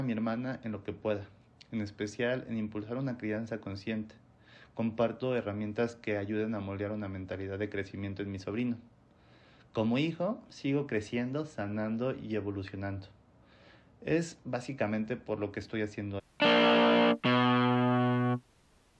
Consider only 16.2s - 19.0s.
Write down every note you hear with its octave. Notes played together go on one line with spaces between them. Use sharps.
A#3 D4
B2